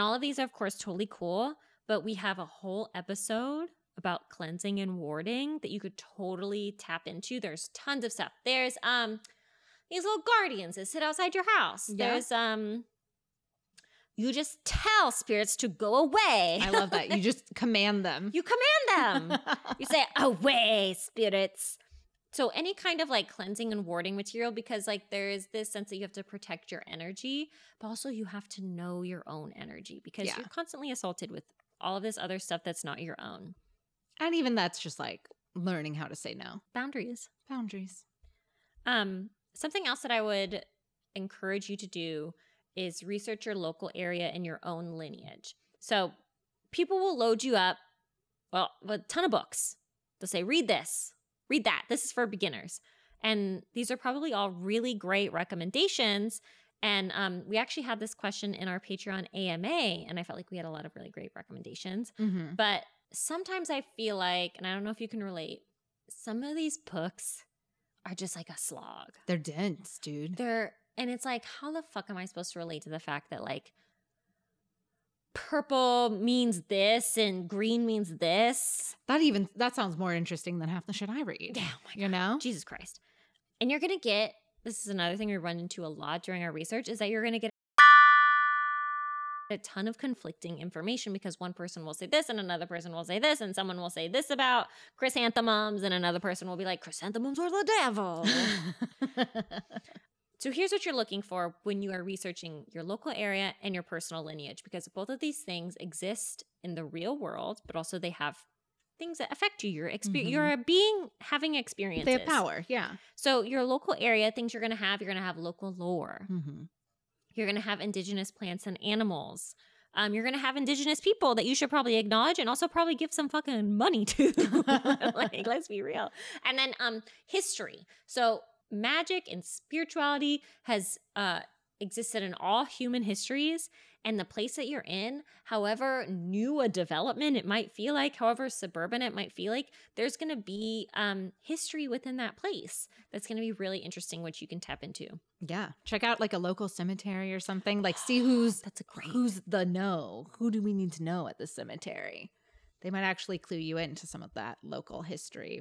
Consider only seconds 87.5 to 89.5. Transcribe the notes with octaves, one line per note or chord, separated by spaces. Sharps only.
D6 F#6 A6 B6